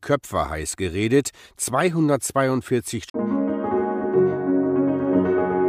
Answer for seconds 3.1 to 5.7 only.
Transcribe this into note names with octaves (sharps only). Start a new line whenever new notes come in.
A#2 G#3 D#4
C#4
D#4
G#4
F#4
G#4
F#4
F#2 C#3 F#3 F#4
D#4
C#4
D#4
C#4
D#4
C#4
F#4
F#2 F#3 D#4
F#4
G#4
G#4